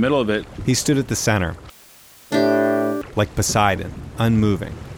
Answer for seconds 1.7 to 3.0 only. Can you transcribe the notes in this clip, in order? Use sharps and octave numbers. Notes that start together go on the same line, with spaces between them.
A2 D4 G4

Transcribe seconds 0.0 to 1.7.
middle of it. He stood at the center,